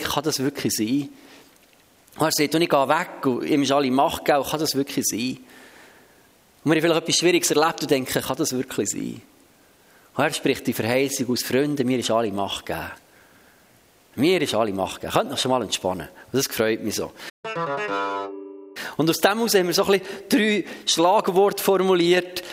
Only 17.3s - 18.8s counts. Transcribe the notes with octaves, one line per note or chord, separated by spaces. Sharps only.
A3
E3
C#3
G#3
G2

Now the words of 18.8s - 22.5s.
Und aus dem heraus haben wir so ein bisschen drei Schlagworte formuliert.